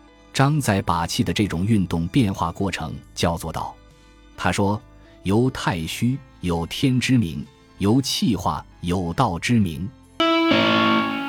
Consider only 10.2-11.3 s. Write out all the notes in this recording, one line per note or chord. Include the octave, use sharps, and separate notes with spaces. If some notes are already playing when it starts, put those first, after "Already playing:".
Already playing: E4
C#4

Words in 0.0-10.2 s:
张载把气的这种运动变化过程叫做道。他说：“由太虚有天之名。”由气化有道之名，